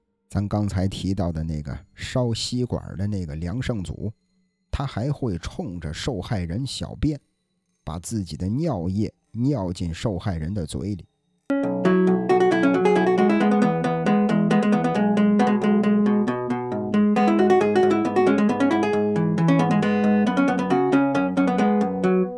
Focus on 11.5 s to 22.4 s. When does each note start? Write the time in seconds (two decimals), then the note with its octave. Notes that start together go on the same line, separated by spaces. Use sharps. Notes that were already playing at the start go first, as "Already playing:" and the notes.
Already playing: C#4
11.63 B1
11.85 F#3 E4
12.07 B1
12.29 B1 F#4
12.40 F#4
12.51 B1 E4
12.63 C#4
12.74 F#3
12.85 G#4
12.95 B1 E4
13.07 F#4
13.18 G#3 F#4
13.29 E4
13.40 G#3 B3
13.51 B3
13.62 E2 B3
13.84 E2 B3
14.06 G#3 B3
14.29 E2 G#3
14.51 G#3 B3
14.63 G#3
14.72 E2 B3
14.84 B3
14.94 B1 G#3
15.17 G#3
15.39 B2 B3
15.47 G#3
15.62 B1 G#3
15.83 G#3
16.06 B2
16.28 B2
16.50 B2
16.72 G#2
16.94 G#3
17.16 G#3 B3
17.28 E4
17.39 G#2 F#4
17.50 F#4
17.61 G#2 G#4
17.76 F#4
17.83 G#2
17.91 E4
18.05 G#2 B3
18.16 F#4
18.27 G#3 C#4
18.38 G#3
18.49 G#2 B3
18.60 C#4
18.71 G#2 E4
18.83 G#4
18.93 G#2
19.16 E3
19.38 E3
19.48 C#4
19.59 G#2 B3
19.71 G#3
19.82 G#3 B3
20.04 G#2
20.26 F#2 B3
20.37 C#4
20.48 F#2 B3
20.59 B3
20.70 C#3 F#4
20.92 C#3 C#4
21.15 F#2 C#4
21.37 F#2 C#4
21.47 B3
21.58 G#3 B3
21.81 F#2
22.04 F#3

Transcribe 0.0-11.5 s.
咱刚才提到的那个烧吸管的那个梁胜祖，他还会冲着受害人小便，把自己的尿液尿进受害人的嘴里。